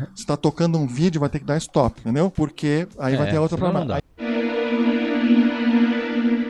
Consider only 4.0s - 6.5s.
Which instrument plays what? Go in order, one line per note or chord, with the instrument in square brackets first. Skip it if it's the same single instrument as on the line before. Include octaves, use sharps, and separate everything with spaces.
[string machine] A#3 B3 D4 E4 A#4 B4